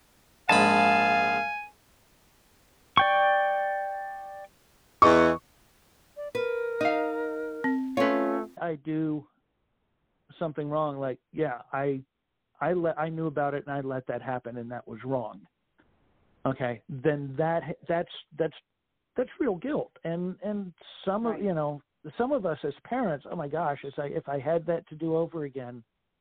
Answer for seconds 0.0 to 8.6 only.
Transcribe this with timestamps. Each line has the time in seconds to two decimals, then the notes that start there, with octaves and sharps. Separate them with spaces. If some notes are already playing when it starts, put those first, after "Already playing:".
0.49 A#1 G#2 F5 G#5 A5 B5
2.97 D5 G5 C#6
5.02 E2 E3 D#5 C#6
6.17 D5
6.35 A#4 B4
6.81 D#4 D#5 F5
7.64 C4
7.97 A3 C#4 F4 B4 C#5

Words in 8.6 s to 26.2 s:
i do something wrong like yeah i i let i knew about it and i let that happen and that was wrong okay then that that's that's that's real guilt and and some right. of you know some of us as parents oh my gosh if i if i had that to do over again